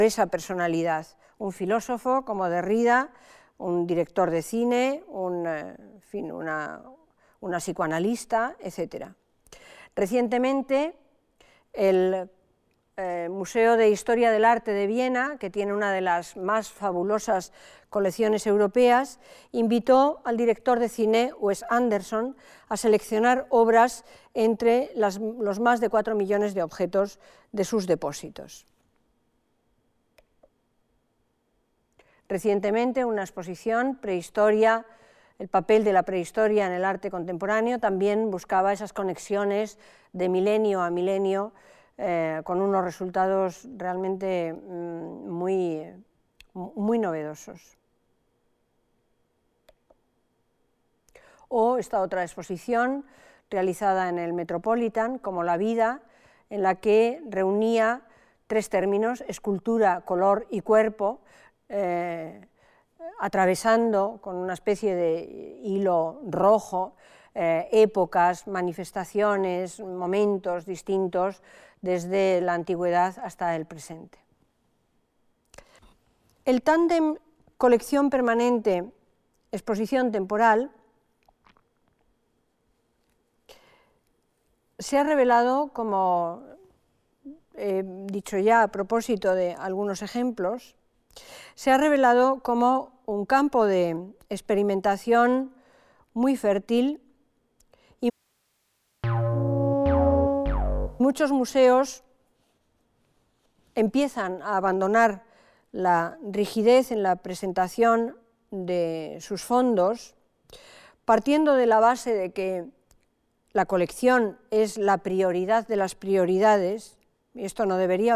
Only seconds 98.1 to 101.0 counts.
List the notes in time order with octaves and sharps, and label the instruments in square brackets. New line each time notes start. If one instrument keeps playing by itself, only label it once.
[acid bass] A#2
[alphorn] C#4
[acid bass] E2
G1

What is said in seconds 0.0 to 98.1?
esa personalidad, un filósofo como Derrida, un director de cine, eh, una, una psicoanalista, etc. Recientemente, el eh, Museo de Historia del Arte de Viena, que tiene una de las más fabulosas colecciones europeas, invitó al director de cine Wes Anderson a seleccionar obras entre los más de cuatro millones de objetos de sus depósitos. Recientemente, una exposición, Prehistoria, el papel de la prehistoria en el arte contemporáneo, también buscaba esas conexiones de milenio a milenio eh, con unos resultados realmente mm, muy, muy novedosos. O esta otra exposición realizada en el Metropolitan, como La vida, en la que reunía tres términos, escultura, color y cuerpo, eh, atravesando con una especie de hilo rojo eh, épocas, manifestaciones, momentos distintos desde la antigüedad hasta el presente. El tándem colección permanente, exposición temporal, se ha revelado, como he dicho ya a propósito de algunos ejemplos, se ha revelado como un campo de experimentación muy fértil y